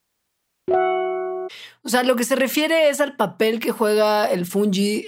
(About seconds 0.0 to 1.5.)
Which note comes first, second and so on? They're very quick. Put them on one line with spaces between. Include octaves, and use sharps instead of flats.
F#4 E5 F#5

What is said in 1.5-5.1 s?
O sea, lo que se refiere es al papel que juega el fungi